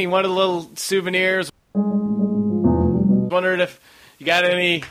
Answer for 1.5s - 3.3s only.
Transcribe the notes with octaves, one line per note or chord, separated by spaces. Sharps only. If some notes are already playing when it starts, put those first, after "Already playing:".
G#3
G#3
A1
G#3
G#2
F3
E2
F1
G3
B2